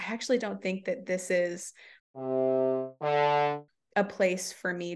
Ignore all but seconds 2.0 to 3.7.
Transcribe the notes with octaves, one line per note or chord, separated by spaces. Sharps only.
C3
D3